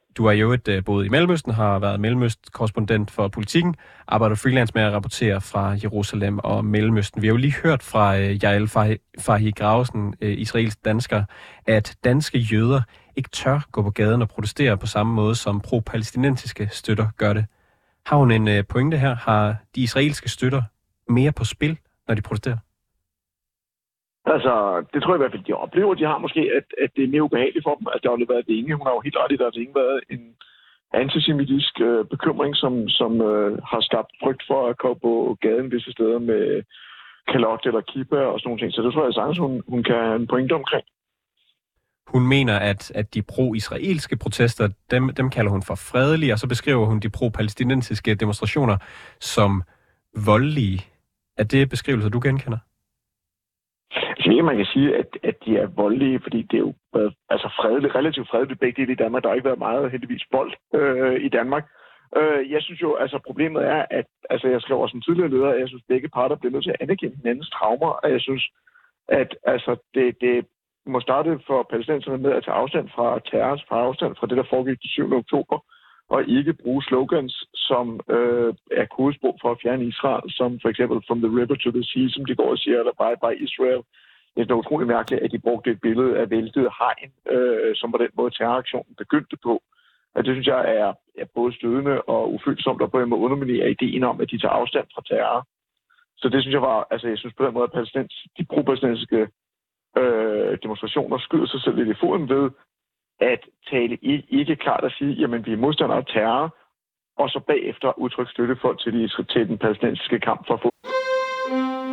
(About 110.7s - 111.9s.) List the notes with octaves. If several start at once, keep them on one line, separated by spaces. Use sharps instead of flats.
C5
C4